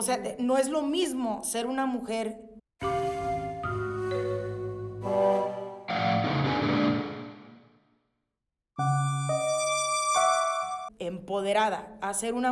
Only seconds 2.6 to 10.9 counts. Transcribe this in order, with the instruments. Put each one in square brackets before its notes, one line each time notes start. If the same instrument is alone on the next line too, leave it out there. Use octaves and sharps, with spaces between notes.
[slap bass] E1 D#2 D3 [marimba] C#4 G4 D6 [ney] F5
[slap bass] D#1 G#1 C4
[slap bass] A1 G#2 [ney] F#4 [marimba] D#6 F6
[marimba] B4 C#5
[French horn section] B2 G3 [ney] B5
[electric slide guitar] A2 F3 D5 F5 F#5
E2 C#3 A3 B3 D#4
C#4 D4 G4 B4 G#5
A#2 D3 G#3 D4
[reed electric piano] C#3 F#5 [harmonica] D6
[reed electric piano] D#5
E5 F#5 C#6